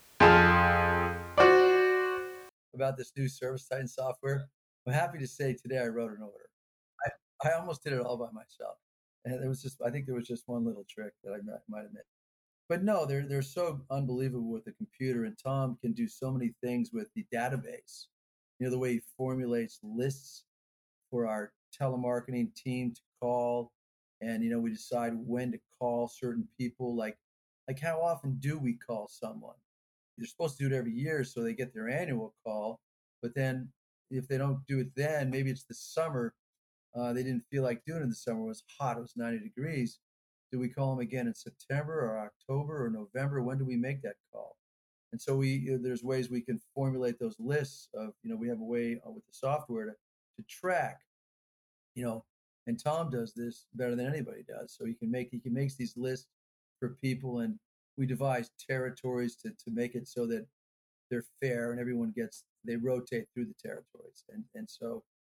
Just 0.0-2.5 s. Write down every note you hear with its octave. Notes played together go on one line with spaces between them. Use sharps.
F2 G#4 A5 C6 F6
F#4 C5 D5